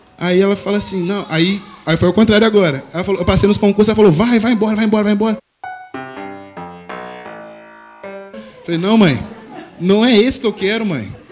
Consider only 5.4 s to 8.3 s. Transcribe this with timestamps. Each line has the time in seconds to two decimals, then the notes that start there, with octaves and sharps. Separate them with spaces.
5.64 F#5
5.94 C3
6.17 G2
6.57 F2
6.89 B1
7.25 A1
8.03 G3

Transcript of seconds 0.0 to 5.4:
Aí ela fala assim, não, aí Aí foi ao contrário agora. Ela falou, eu passei nos concursos, ela falou, vai, vai embora, vai embora, vai embora.